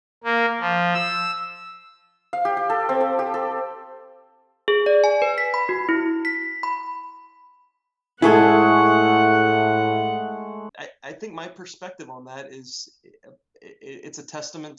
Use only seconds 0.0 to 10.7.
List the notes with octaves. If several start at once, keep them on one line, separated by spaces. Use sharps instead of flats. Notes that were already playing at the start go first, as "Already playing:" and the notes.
A#3
F3
E6
F5
G4
G4
A4
C4
A4
G4
A4
G#4
D5
G#5
B4
B6
B5
F#4
E4
B6
B5
A2 G#3 A3 E4 G#4 A4 F#5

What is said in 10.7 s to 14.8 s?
I, I think my perspective on that is it, it's a testament